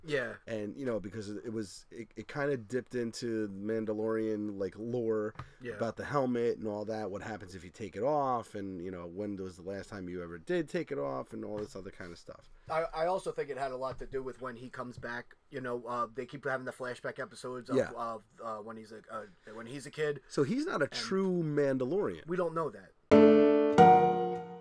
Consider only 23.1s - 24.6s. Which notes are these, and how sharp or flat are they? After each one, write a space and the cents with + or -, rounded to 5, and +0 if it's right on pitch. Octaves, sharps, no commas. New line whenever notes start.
A3 +0 D4 +0 A4 +0
F3 +30 A#4 +15 F#5 +0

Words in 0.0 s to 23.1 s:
yeah and you know because it was it, it kind of dipped into Mandalorian like lore Yeah. about the helmet and all that what happens if you take it off and you know when was the last time you ever did take it off and all this other kind of stuff I, I also think it had a lot to do with when he comes back. You know, uh, they keep having the flashback episodes of, Yeah. of uh, when he's a uh, when he's a kid. so he's not a true Mandalorian We don't know that.